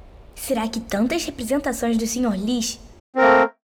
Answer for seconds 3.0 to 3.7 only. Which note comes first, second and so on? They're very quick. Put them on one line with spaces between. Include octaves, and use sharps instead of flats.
C4 A#4 A#3 A3